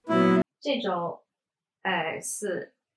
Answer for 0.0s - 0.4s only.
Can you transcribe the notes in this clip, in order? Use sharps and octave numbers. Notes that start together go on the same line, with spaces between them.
A#2 F#3 B3 E4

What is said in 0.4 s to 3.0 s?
这周，呃，四，